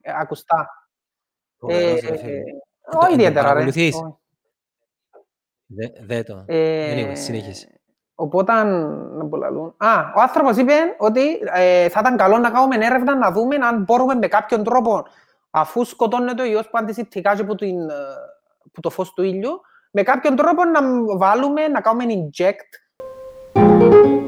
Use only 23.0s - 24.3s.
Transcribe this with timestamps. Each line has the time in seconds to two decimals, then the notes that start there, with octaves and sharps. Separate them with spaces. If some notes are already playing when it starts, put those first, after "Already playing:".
Already playing: C5
23.56 A#2 F3 G#3 G4
23.68 G#4
23.80 A#4
23.92 G#4
24.04 C#4